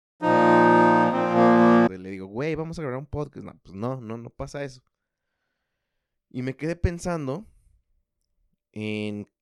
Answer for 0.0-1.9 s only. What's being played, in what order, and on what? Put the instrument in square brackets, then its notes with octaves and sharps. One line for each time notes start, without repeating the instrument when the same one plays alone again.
[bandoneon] A#2 F3 D#4
A#2 F3 C4
A#3
A#3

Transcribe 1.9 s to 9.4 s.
Le digo, güey, vamos a grabar un podcast. No, pues no, no, no pasa eso. Y me quedé pensando en